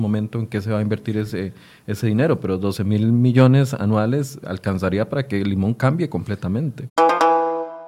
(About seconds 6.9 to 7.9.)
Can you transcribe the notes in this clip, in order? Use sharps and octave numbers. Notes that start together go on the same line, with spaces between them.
E3
F3
E3